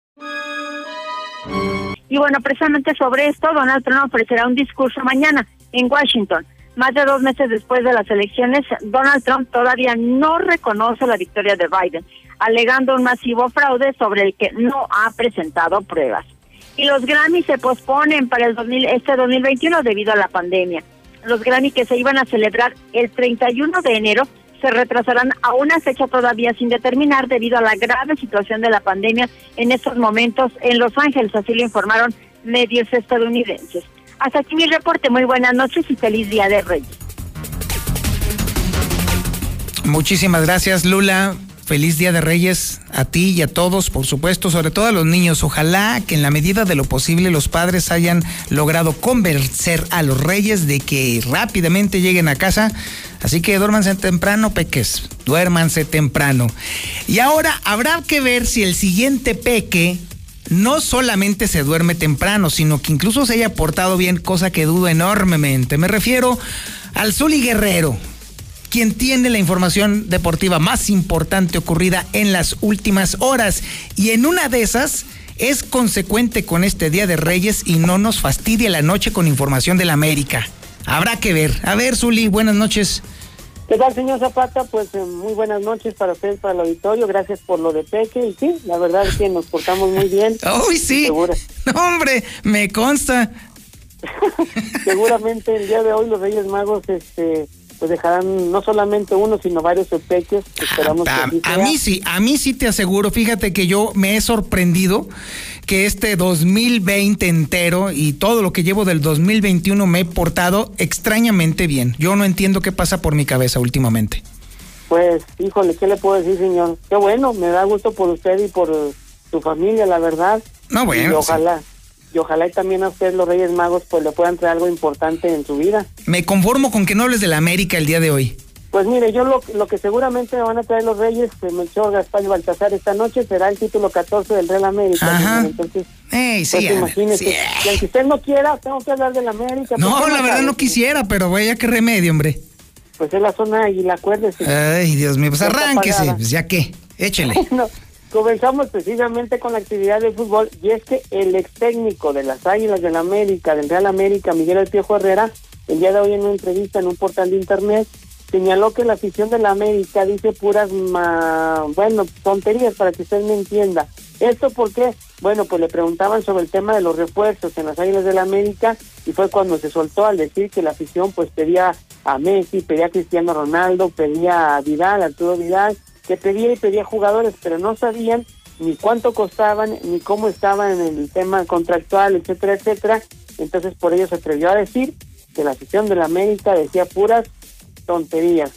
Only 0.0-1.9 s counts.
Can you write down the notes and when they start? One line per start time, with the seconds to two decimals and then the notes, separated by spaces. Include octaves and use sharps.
0.22 D4 D#6 G#6
0.87 D#5 B5
1.47 B1 F#2 D3 G3 C6 C#6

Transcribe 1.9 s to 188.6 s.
Y bueno, precisamente sobre esto, Donald Trump ofrecerá un discurso mañana en Washington. Más de dos meses después de las elecciones, Donald Trump todavía no reconoce la victoria de Biden alegando un masivo fraude sobre el que no ha presentado pruebas. Y los Grammy se posponen para el 2000, este 2021 debido a la pandemia. Los Grammy que se iban a celebrar el 31 de enero se retrasarán a una fecha todavía sin determinar debido a la grave situación de la pandemia en estos momentos en Los Ángeles, así lo informaron medios estadounidenses. Hasta aquí mi reporte, muy buenas noches y feliz Día de Reyes. Muchísimas gracias, Lula. Feliz Día de Reyes a ti y a todos, por supuesto, sobre todo a los niños. Ojalá que en la medida de lo posible los padres hayan logrado convencer a los reyes de que rápidamente lleguen a casa. Así que duérmanse temprano, peques. Duérmanse temprano. Y ahora habrá que ver si el siguiente peque no solamente se duerme temprano, sino que incluso se haya portado bien, cosa que dudo enormemente. Me refiero al Zuli Guerrero quien tiene la información deportiva más importante ocurrida en las últimas horas. Y en una de esas es consecuente con este Día de Reyes y no nos fastidie la noche con información de la América. Habrá que ver. A ver, Zuli, buenas noches. ¿Qué tal, señor Zapata? Pues eh, muy buenas noches para ustedes, para el auditorio. Gracias por lo de Peque. Y sí, la verdad es que nos portamos muy bien. ¡Uy, sí! hombre, me consta. Seguramente el día de hoy los Reyes Magos este, pues dejarán no solamente uno, sino varios obsequios. Esperamos a, que a mí sí, a mí sí te aseguro, fíjate que yo me he sorprendido que este 2020 entero y todo lo que llevo del 2021 me he portado extrañamente bien. Yo no entiendo qué pasa por mi cabeza últimamente. Pues, híjole, ¿qué le puedo decir, señor? Qué bueno, me da gusto por usted y por su familia, la verdad. No, bueno. ojalá y ojalá y también a usted los Reyes Magos pues le puedan traer algo importante en su vida. Me conformo con que no hables de la América el día de hoy. Pues mire, yo lo, lo que seguramente van a traer los Reyes, eh, Melchor, Gaspar y Baltasar esta noche será el título 14 del Real América. Ajá. Entonces, Ey, sí, pues imagínese. sí. Y aunque usted no quiera, tengo que hablar del América. No, ¿por qué la verdad no quisiera, pero vaya qué remedio, hombre. Pues es la zona y la acuérdese. Ay, Dios mío, pues arránquese, pues ya qué, échele. Bueno, comenzamos precisamente con la actividad de fútbol y es que el ex técnico de las Águilas del América, del Real América, Miguel El Piojo Herrera, el día de hoy en una entrevista en un portal de internet, señaló que la afición de la América dice puras, ma- bueno, tonterías para que usted me entienda. ¿Esto por qué? Bueno, pues le preguntaban sobre el tema de los refuerzos en las Águilas del América y fue cuando se soltó al decir que la afición pues pedía a Messi, pedía a Cristiano Ronaldo, pedía a Vidal, Arturo Vidal, que pedía y pedía jugadores, pero no sabían ni cuánto costaban, ni cómo estaban en el tema contractual, etcétera, etcétera. Entonces por ello se atrevió a decir que la afición de la América decía puras tonterías.